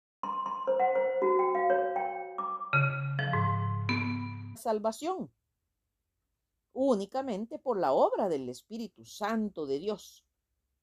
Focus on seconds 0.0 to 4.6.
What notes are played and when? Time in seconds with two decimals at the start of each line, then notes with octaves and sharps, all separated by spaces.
0.23 C6
0.46 C6
0.67 C5
0.80 F#5
0.95 C5
1.22 F#4
1.39 G5
1.55 F5
1.70 C#5
1.96 G5
2.38 D6
2.73 C#3
3.19 F3
3.33 G#2
3.89 B3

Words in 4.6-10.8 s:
salvación? Únicamente por la obra del Espíritu Santo de Dios.